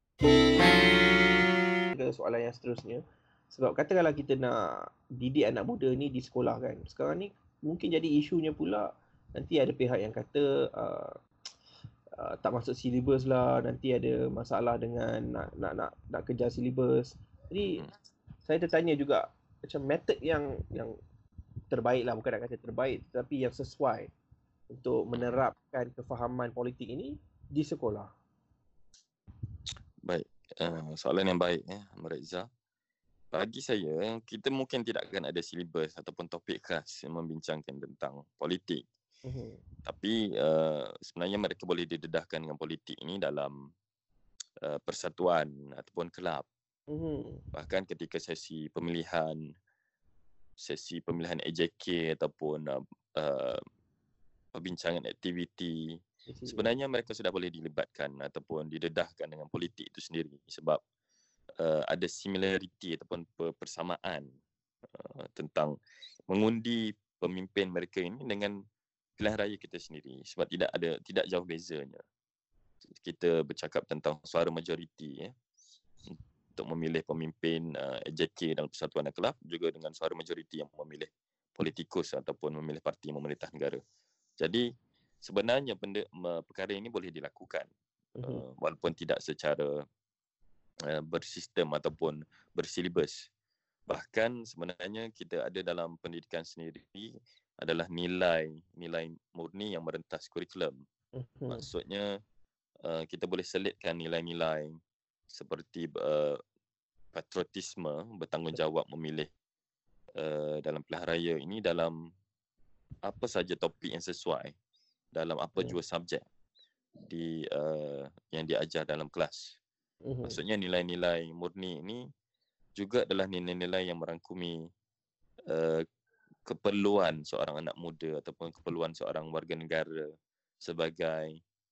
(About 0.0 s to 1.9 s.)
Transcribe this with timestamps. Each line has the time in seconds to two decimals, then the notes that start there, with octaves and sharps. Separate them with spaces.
0.21 C2 C4 D4 E4 A4
0.59 F3 F#3 C#4